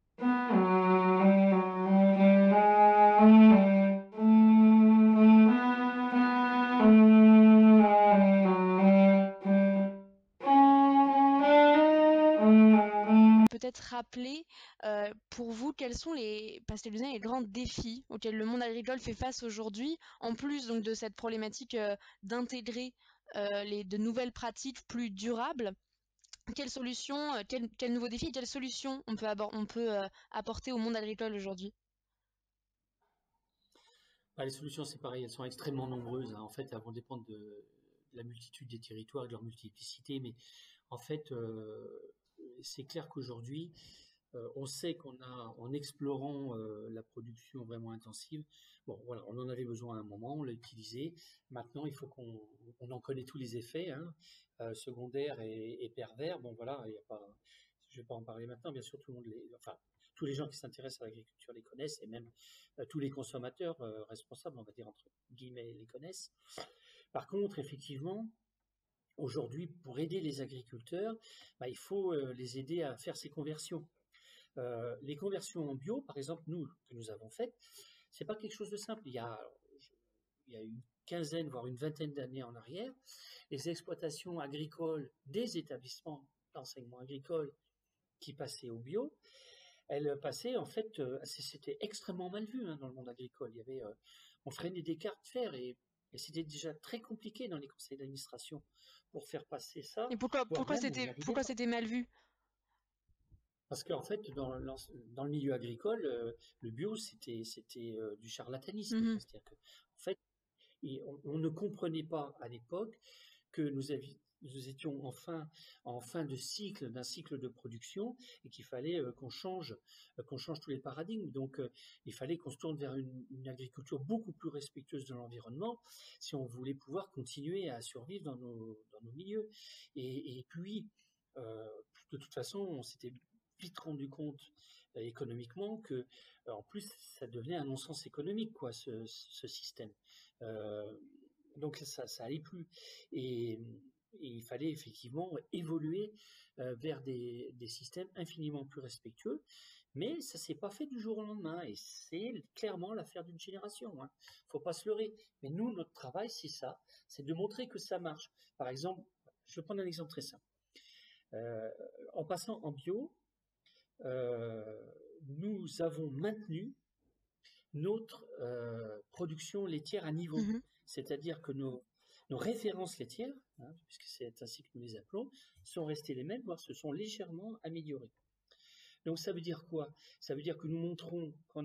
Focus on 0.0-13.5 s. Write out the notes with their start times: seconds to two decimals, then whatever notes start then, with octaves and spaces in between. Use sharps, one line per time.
0.21 B3
0.53 F#3
1.20 G3
1.52 F#3
1.86 G3
2.18 G3
2.51 G#3
3.18 A3
3.51 G3
4.16 A3
5.15 A3
5.49 B3
6.14 B3
6.79 A3
7.79 G#3
8.12 G3
8.45 F#3
8.78 G3
9.43 G3
10.42 C#4
11.09 C#4
11.42 D4
11.74 D#4
12.40 A3
12.73 G#3
13.06 A3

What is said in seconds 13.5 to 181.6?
peut-être rappeler euh, pour vous quels sont les, les grands défis auxquels le monde agricole fait face aujourd'hui, en plus donc de cette problématique euh, d'intégrer les de nouvelles pratiques plus durables quelles solutions, euh, quel nouveaux défis, quelles solutions on peut, euh, apporter au monde agricole aujourd'hui? Bah, Les solutions, c'est pareil, elles sont extrêmement nombreuses. Hein. En fait, elles vont dépendre de, la multitude des territoires de leur multiplicité. Mais En fait, c'est clair qu'aujourd'hui, on sait qu'on a, en explorant la production vraiment intensive, on en avait besoin à un moment, on l'a utilisé. Maintenant, il faut qu'on en connaît tous les effets, hein, secondaires et, pervers. Bon voilà, il a pas, je vais pas en parler maintenant. Bien sûr, tout le monde les, enfin tous les gens qui s'intéressent à l'agriculture les connaissent et même tous les consommateurs responsables, on va dire entre guillemets, les connaissent. Par contre, effectivement, aujourd'hui, pour aider les agriculteurs, bah, il faut les aider à faire ces conversions. Euh, les conversions en bio, par exemple, nous, que nous avons faites, c'est pas quelque chose de simple. Il y a, il y a une quinzaine, voire une vingtaine d'années en arrière, les exploitations agricoles des établissements d'enseignement agricole qui passaient au bio, elles passaient, en fait, euh, c'était extrêmement mal vu hein, dans le monde agricole. Il y avait, euh, on freinait des cartes fer et, et c'était déjà très compliqué dans les conseils d'administration pour faire passer ça. Et pourquoi, pourquoi c'était, pourquoi c'était mal vu? Parce qu'en fait, dans, dans, le milieu agricole, euh, le bio, c'était c'était euh, du charlatanisme. Mmh C'est-à-dire que, en fait, on, ne comprenait pas à l'époque que nous, nous étions en fin, en fin de cycle, d'un cycle de production, et qu'il fallait euh, qu'on change, qu'on change tous les paradigmes. Donc, il fallait qu'on se tourne vers une, agriculture beaucoup plus respectueuse de l'environnement si on voulait pouvoir continuer à survivre dans nos, dans nos milieux. Et, et puis, de toute façon, on s'était vite rendu compte euh, économiquement que, euh, en plus, ça devenait un non-sens économique, quoi, ce, système. Euh, donc ça, ça allait plus. Et, il fallait effectivement évoluer vers des, systèmes infiniment plus respectueux. Mais ça s'est pas fait du jour au lendemain, et c'est clairement l'affaire d'une génération. Hein. Faut pas se leurrer. Mais nous, notre travail, c'est ça, c'est de montrer que ça marche. Par exemple, je vais prendre un exemple très simple. en passant en bio, nous avons maintenu notre euh, production laitière à niveau. Mhm. C'est-à-dire que nos, références laitières, hein, puisque c'est ainsi que nous les appelons, sont restées les mêmes, voire se sont légèrement améliorées. Donc ça veut dire quoi? Ça veut dire que nous montrons qu'en